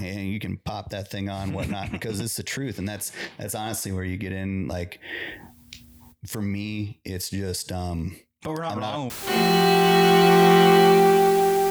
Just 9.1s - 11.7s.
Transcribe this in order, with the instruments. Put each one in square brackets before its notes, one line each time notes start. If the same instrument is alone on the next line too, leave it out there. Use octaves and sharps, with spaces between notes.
[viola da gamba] F3 A3 F#4 [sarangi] G4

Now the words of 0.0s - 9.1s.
hat. and you can pop that thing on whatnot because it's the truth. And that's that's honestly where you get in like for me it's just um but we're not I'm wrong not, when